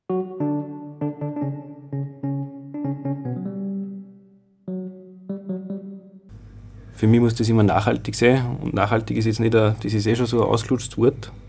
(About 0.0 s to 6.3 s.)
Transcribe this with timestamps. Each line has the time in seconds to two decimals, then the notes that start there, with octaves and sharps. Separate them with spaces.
0.10 F#3 F#4
0.40 D3 D4
1.01 D3 D4
1.22 D3 D4
1.37 D4
1.41 C#3 C#4
1.93 C#3 C#4
2.23 C#3 C#4
2.74 D4
2.84 C#3 C#4
3.05 C#3 C#4
3.25 B2 B3
3.36 F#3
3.46 G3
4.68 F#3
5.29 G3
5.49 F#3
5.70 G3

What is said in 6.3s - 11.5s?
für mich muss das immer nachhaltig sein. Und nachhaltig ist jetzt nicht ein, das ist eh schon so ein ausgelutschtes Wort.